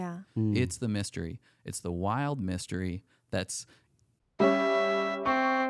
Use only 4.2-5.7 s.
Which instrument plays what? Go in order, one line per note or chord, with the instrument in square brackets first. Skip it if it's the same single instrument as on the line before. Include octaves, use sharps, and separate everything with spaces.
[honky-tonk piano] G3 C#4 [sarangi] E5
[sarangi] C4 [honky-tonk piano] C#6